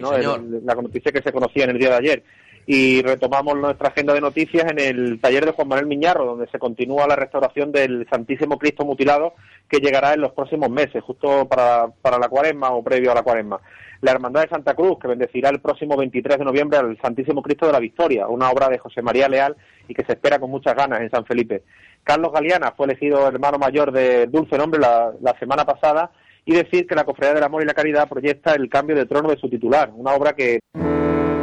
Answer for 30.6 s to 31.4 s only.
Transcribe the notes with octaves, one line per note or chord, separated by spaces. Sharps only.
E2 D3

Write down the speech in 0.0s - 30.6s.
¿no? El- la noticia que se conocía en el día de ayer. Y retomamos nuestra agenda de noticias en el taller de Juan Manuel Miñarro, donde se continúa la restauración del Santísimo Cristo mutilado que llegará en los próximos meses, justo para, para la cuaresma o previo a la cuaresma. La Hermandad de Santa Cruz, que bendecirá el próximo 23 de noviembre al Santísimo Cristo de la Victoria, una obra de José María Leal y que se espera con muchas ganas en San Felipe. Carlos Galeana fue elegido hermano mayor de Dulce Nombre la, semana pasada y decir que la Cofradía del Amor y la Caridad proyecta el cambio de trono de su titular, una obra que,